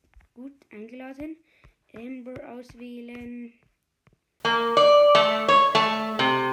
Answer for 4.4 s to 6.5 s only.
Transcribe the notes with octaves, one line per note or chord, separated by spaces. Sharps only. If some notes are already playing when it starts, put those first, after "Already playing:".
A#3
D5
A3
C#5
A3
C3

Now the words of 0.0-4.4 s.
Gut, eingeladen. Amber auswählen.